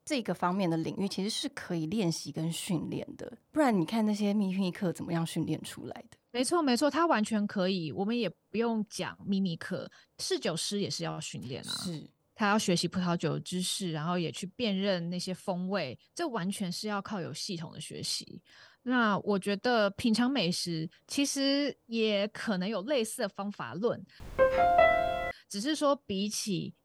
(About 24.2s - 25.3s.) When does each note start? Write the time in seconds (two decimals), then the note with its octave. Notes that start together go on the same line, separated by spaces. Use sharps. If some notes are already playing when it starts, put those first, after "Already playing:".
24.39 C5
24.58 F5
24.78 E5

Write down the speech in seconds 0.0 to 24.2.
这个方面的领域其实是可以练习跟训练的，不然你看那些秘密课怎么样训练出来的？没错，没错，他完全可以。我们也不用讲秘密课，侍酒师也是要训练啊。是，他要学习葡萄酒知识，然后也去辨认那些风味，这完全是要靠有系统的学习。那我觉得品尝美食其实也可能有类似的方法论，